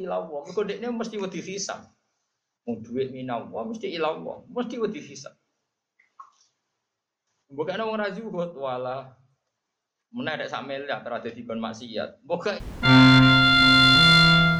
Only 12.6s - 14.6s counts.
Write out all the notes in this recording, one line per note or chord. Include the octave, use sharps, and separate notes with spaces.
C3 F5
F5
C3
E3